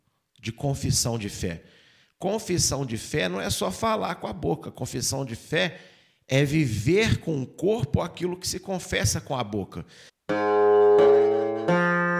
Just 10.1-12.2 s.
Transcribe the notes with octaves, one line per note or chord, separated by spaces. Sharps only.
G#2
A2
F3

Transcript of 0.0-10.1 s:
de confissão de fé. Confissão de fé não é só falar com a boca, confissão de fé é viver com o corpo aquilo que se confessa com a boca.